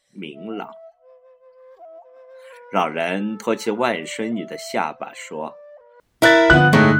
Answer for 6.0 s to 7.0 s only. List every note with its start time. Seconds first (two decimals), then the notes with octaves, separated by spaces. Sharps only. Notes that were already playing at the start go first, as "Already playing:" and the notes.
6.22 E4 A#4 E5 F#6 A6
6.50 G2 D3 F3 B3 F#6
6.73 A2 G#3 A3 D#4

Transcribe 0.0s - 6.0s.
明朗。老人托起外孙女的下巴说